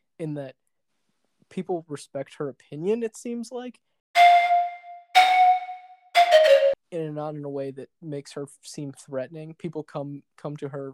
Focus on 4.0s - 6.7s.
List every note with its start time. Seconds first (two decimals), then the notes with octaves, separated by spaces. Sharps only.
4.15 F5
5.15 F#5
6.15 F5
6.31 D#5
6.44 D#5
6.48 C#5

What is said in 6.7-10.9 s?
and not in a way that makes her seem threatening people come come to her